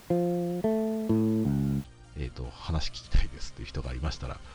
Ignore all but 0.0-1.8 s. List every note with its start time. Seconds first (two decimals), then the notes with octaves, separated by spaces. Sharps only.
0.10 F3
0.64 A3
1.09 A2
1.45 C#2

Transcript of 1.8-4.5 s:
えっ、ー、と、話聞きたいですという人がいましたら、